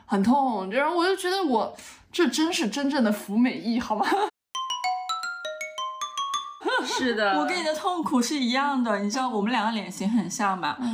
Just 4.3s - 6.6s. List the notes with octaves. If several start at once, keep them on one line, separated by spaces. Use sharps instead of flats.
C6
B5
F#5
E6
F6
D#5
C#7
C6
D6
C#6
D6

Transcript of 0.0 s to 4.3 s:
很痛。然后我就觉得我这真是真正的服美役，好吗？